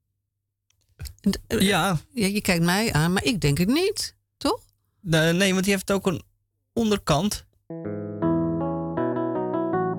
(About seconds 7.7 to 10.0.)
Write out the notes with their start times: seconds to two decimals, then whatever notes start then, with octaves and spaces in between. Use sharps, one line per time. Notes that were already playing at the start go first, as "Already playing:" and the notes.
Already playing: E3
7.85 G#2
8.22 E2 E4
8.61 C#4
8.97 B2 E4
9.16 E4
9.35 F#3 D#4
9.54 E4
9.73 A1 F#4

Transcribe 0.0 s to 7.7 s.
Ja. ja. Je kijkt mij aan, maar ik denk het niet. Toch? Nee, nee, want die heeft ook een onderkant.